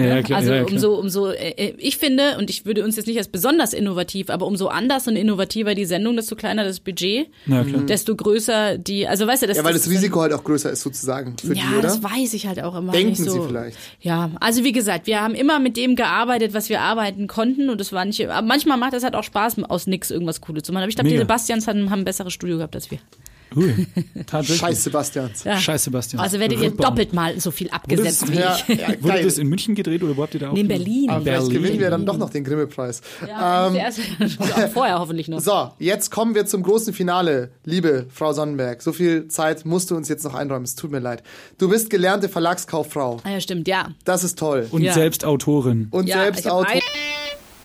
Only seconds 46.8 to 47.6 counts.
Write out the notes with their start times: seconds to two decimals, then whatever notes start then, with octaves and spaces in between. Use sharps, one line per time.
46.81 B4
46.88 D5
46.95 D4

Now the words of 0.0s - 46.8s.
Ne? Ja, klar, also ja, klar. umso, umso, äh, ich finde, und ich würde uns jetzt nicht als besonders innovativ, aber umso anders und innovativer die Sendung, desto kleiner das Budget, Ja, klar. desto größer die, also weißt du, das Ja, weil das ist- Risiko halt auch größer ist sozusagen für ja, die, oder? das weiß ich halt auch immer Denken nicht so. sie vielleicht. Ja, also wie gesagt, wir haben immer mit dem gearbeitet, was wir arbeiten konnten und das war nicht, aber manchmal macht das halt auch Spaß, aus nix irgendwas Cooles zu machen. Aber ich glaube, die. Sebastians haben, haben ein besseres Studio gehabt als wir. Ui, tatsächlich. Scheiß Sebastians. Ja. Scheiß Sebastian. Also werdet ihr doppelt mal so viel abgesetzt wie Ja, ich. ja, Wurde geil. das in München gedreht oder wo habt ihr da auch? Nee, in Berlin. Aber vielleicht Berlin. gewinnen wir dann doch noch den Grimme-Preis. Ja, Ähm, vorher hoffentlich noch. So, jetzt kommen wir zum großen Finale, liebe Frau Sonnenberg. So viel Zeit musst du uns jetzt noch einräumen. Es tut mir leid. Du bist gelernte Verlagskauffrau. Ah ja, stimmt, ja. Das ist toll. Und Ja. selbst Autorin. Und ja, selbst ich habe Autorin.